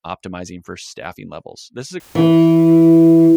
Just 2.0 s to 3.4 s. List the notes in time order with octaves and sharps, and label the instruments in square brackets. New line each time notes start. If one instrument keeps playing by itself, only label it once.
[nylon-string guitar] E3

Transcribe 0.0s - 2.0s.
optimizing for staffing levels. This is a